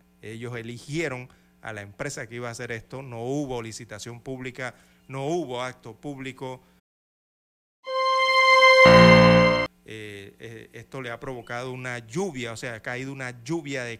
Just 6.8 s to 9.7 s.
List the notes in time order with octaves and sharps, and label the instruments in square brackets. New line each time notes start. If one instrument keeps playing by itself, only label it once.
[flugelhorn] C5 [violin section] C6
[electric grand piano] A#1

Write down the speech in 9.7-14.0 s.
eh, eh, esto le ha provocado una lluvia, o sea, ha caído una lluvia de